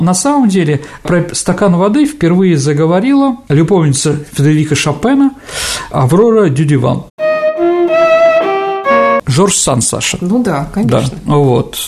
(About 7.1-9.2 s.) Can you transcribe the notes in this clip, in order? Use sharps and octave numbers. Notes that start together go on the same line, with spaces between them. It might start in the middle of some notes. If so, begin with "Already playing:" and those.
D#5
F4
E5
G4
A#3 C#5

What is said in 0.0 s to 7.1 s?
на самом деле про стакан воды впервые заговорила любовница Федерика Шопена Аврора Дюдиван,